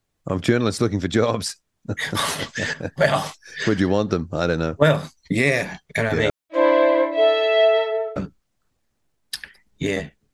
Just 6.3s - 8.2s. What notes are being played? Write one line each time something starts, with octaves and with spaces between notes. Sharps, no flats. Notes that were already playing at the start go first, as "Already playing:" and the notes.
D4 E4 C5
A4 E5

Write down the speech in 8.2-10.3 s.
mean, yeah.